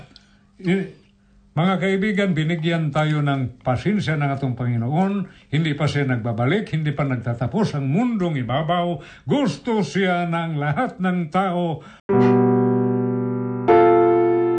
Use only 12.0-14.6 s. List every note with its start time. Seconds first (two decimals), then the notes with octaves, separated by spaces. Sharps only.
12.09 B2 G3
13.68 F4 A4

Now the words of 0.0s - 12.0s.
Eh, mga kaibigan, binigyan tayo ng pasensya ng atong Panginoon. Hindi pa siya nagbabalik, hindi pa nagtatapos ang mundong ibabaw. Gusto siya ng lahat ng tao